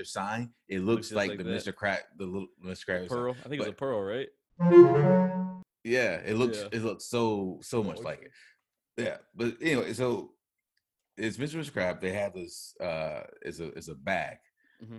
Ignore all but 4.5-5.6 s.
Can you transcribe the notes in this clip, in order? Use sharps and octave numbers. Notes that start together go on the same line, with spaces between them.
F3
F4
C#3
D3
F#3